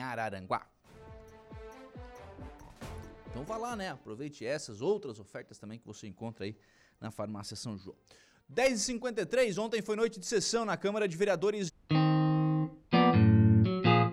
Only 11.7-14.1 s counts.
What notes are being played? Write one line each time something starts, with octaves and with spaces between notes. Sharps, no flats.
D#3 C4
F3 A#3 B3 D5
F#2 A2
F#3
A#2 F3 A#3 G#4